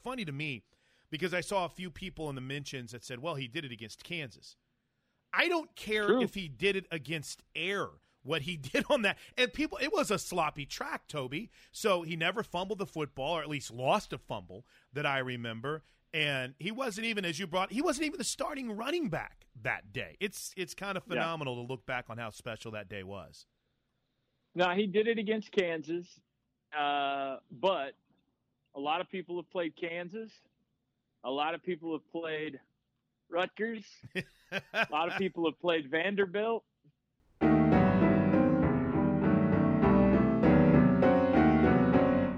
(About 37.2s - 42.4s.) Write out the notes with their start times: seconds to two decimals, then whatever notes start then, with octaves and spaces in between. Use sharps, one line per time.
37.41 D#2 D#3 A3 D#4 F#4
37.72 A1 G2 F#3 B3 F#4
38.01 G2 D#3 F#3 B3 E4
38.32 E2 D#3 F#3 C4
38.62 F#1 E2 C3
38.92 E2 D#3 G3
39.22 G2 D#3 F#3 A3
39.52 G1 F#2 D#3 A3
39.82 C2 B2 G3 D#4 A4
40.13 C3 E3 A3
40.43 E1 D#2 D#3 F#3 B3
40.73 E2 C3 F#3
41.02 F#2 F#3 C4 F#4
41.33 D#2 D#3 A3 D#4 F#4
41.63 E2 C3 F#3 B3 F#4
41.93 G1 F#2 F#3 C4 F#4